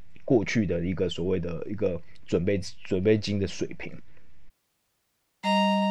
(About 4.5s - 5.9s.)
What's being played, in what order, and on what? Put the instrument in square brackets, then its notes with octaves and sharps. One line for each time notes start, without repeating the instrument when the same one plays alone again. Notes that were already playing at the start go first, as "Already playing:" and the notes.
[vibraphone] G3 D#5 [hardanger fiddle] A#5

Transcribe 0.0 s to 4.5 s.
过去的一个所谓的一个准备准备金的水平。